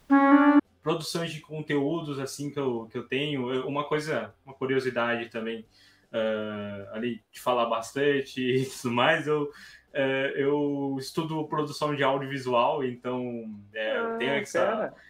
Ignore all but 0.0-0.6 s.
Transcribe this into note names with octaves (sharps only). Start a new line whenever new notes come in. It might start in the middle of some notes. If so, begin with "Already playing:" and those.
C#4
D4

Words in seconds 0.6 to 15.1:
produções de conteúdos assim que eu, que eu tenho, uma coisa, uma curiosidade também, uh, ali de falar bastante e tudo mais, eu, uh, eu estudo produção de audiovisual, então é, eu ah, tenho essa.